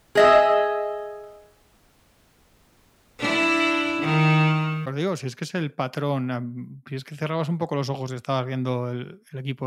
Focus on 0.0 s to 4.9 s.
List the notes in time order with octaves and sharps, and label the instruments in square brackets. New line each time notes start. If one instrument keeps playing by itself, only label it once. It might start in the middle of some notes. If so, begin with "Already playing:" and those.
[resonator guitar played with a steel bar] G#4 D#5 E5
[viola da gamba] D4 E4
D#3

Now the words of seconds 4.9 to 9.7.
os digo. Si es que es el patrón, si es que cerrabas un poco los ojos y estabas viendo el, equipo